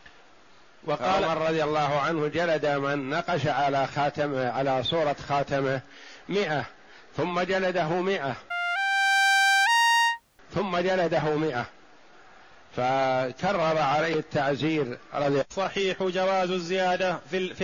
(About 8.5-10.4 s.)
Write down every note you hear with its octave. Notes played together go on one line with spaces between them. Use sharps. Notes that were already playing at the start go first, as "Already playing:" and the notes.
Already playing: F5
G5
A#5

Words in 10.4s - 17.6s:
ثم جلده مئة. فكرر عليه التعزير رضي صحيح جواز الزيادة في